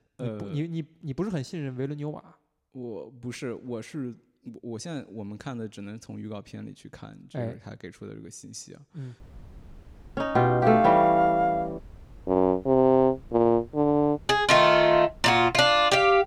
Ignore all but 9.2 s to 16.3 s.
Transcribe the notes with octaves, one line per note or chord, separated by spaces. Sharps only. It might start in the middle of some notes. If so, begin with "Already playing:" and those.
C#4 D#4
B2 F4 G4
A3 G4 F5
E3 G3 C#4
F#2
C3
A#2
D3
G#4
D#3 A3 F4
A#2 F4 F#4
D4 F4
G4 F5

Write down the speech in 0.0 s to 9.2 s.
呃你你你不是很信任维伦纽瓦？我不是，我是我我现在我们看的只能从预告片里去看，这是他给出的这个信息啊，嗯。